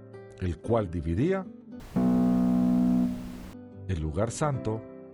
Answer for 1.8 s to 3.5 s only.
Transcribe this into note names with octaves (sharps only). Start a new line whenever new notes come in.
F#3 B3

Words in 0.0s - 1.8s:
el cual dividía